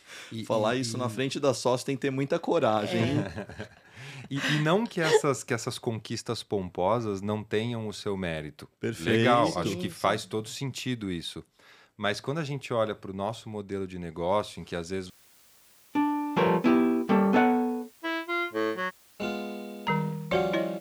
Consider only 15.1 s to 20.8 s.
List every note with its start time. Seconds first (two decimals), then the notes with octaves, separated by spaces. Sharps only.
15.95 D4
16.36 F3 G3 A3 A#4 B4 C#5
16.64 B3 E4 G4
17.09 G3 A#3 C#4 A4
17.33 B3 A4 C#5 F5 F#5
18.04 E4
18.28 F4
18.53 A2
18.77 F#3
19.20 G#3 B3 F4
19.87 D#3 G3 A#5
20.31 F3 G3 C#4 F#4 C5 F#5
20.53 E4 C#5 D#5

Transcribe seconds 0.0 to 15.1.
E, Falar e, isso e... na frente da sócia tem que ter muita coragem. É. E, e, não que essas, que essas conquistas pomposas não tenham o seu mérito. Perfeito. Legal, acho que faz todo sentido isso. Mas quando a gente olha para o nosso modelo de negócio, em que às vezes